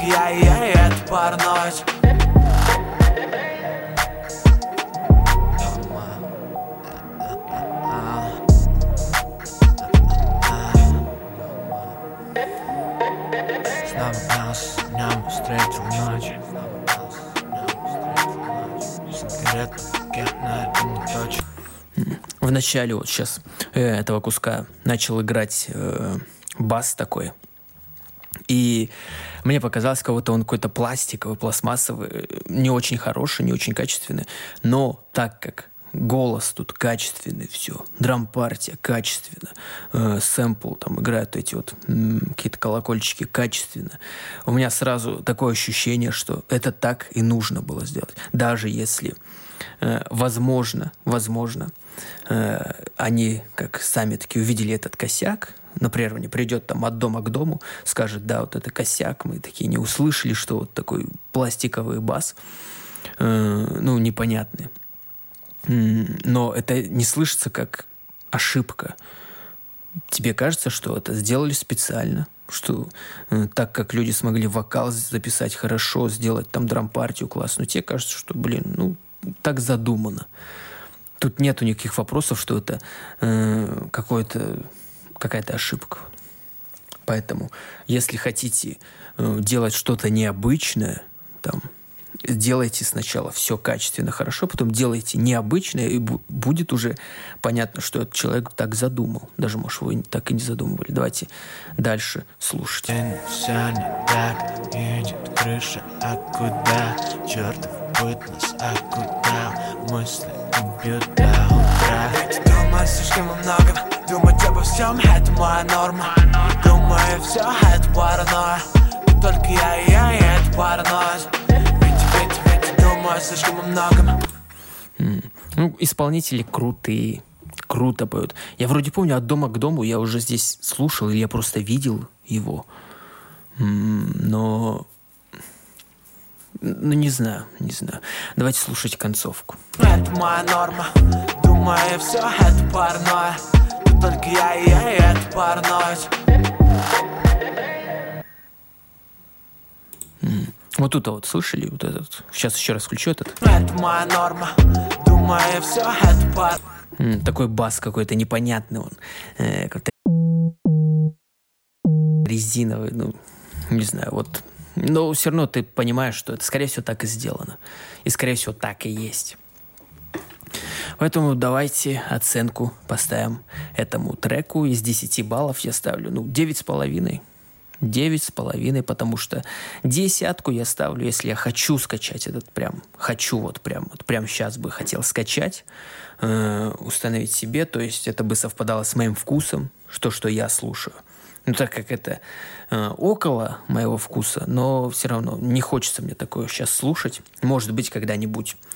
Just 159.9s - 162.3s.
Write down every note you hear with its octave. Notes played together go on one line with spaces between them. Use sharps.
E3
D#3
D#3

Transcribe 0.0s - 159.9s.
я и я, и это паранойя. Нас днем встретил ночь в начале вот сейчас э, этого куска начал играть э, бас такой. И мне показалось, кого-то он какой-то пластиковый, пластмассовый, не очень хороший, не очень качественный. Но так как голос тут качественный, все, драм-партия качественно, э, сэмпл, там играют эти вот какие-то колокольчики качественно. У меня сразу такое ощущение, что это так и нужно было сделать. Даже если Э, возможно, возможно, э, они, как сами таки увидели этот косяк, например, не придет там от дома к дому, скажет, да, вот это косяк, мы такие не услышали, что вот такой пластиковый бас, э, ну, непонятный. Но это не слышится как ошибка. Тебе кажется, что это сделали специально, что э, так как люди смогли вокал записать хорошо, сделать там драм-партию классную, тебе кажется, что, блин, ну, так задумано. Тут нету никаких вопросов, что это э, какое-то, какая-то ошибка. Поэтому, если хотите э, делать что-то необычное, там, делайте сначала все качественно, хорошо, потом делайте необычно, и будет уже понятно, что этот человек так задумал. Даже, может, вы так и не задумывали. Давайте дальше слушать. День едет крыша, а куда? Чертов быт нас, а куда? Мысли убьют до утра. Ведь думать слишком много, думать обо всем, это моя норма. Думаю, все, это паранойя. Только я, я, я, это паранойя думаю слишком о многом. Ну, исполнители крутые, круто поют. Я вроде помню, от дома к дому я уже здесь слушал, или я просто видел его. Но... Ну, не знаю, не знаю. Давайте слушать концовку. Это моя норма. Думаю, все это паранойя. Только я и я, и это паранойя. Вот тут вот слышали вот этот. Сейчас еще раз включу этот. Это моя норма. Думаю, все это пар... Такой бас какой-то непонятный он, э, как-то